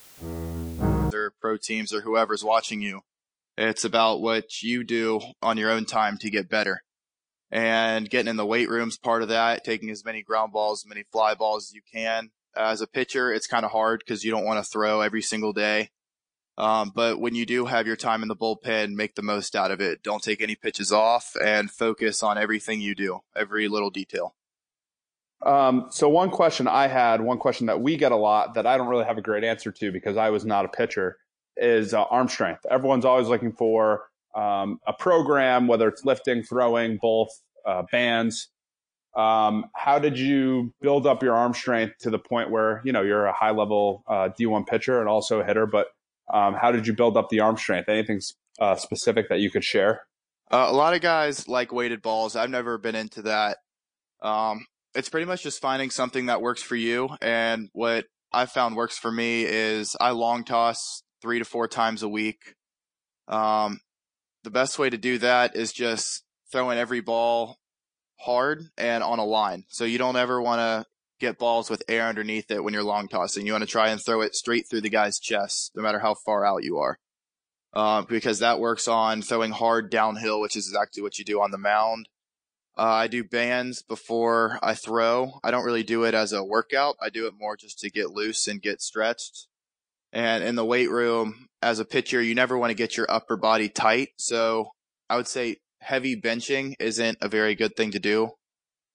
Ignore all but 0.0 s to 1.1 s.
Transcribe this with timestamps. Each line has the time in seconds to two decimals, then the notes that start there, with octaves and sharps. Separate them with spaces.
0.19 E2
0.78 C2 G#2 D#3 F#3